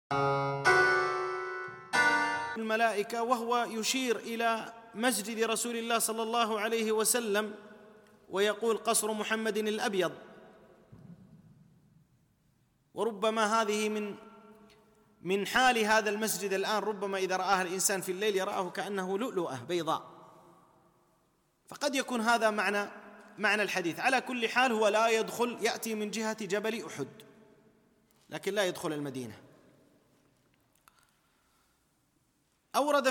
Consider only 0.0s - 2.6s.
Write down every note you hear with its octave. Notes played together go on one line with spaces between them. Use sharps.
C#3
F#4 G4 A4 B4 C5 D5
D4 A#4 B4 F5 G5 A5